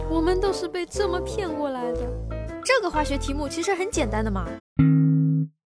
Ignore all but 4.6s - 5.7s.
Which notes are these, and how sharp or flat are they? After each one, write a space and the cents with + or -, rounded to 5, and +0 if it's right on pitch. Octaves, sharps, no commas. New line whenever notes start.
D#3 +0 C4 +40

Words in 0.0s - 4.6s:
我们都是被这么骗过来的。这个化学题目其实很简单的嘛。